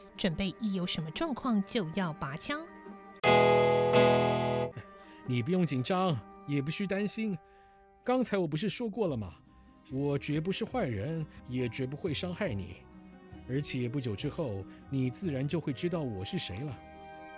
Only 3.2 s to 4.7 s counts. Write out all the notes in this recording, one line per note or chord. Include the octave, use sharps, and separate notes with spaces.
E2 B2 G#3 G#4
E2 B2 G#3